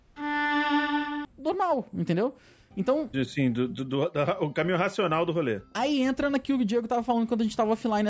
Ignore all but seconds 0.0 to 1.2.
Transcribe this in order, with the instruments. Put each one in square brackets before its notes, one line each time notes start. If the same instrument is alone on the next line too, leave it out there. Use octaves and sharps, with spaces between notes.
[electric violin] D4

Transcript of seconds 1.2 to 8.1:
normal, entendeu? Então, Assim, do, do- do- o caminho racional do rolê. Aí entra naquilo que o Diego tava falando quando a gente tava offline.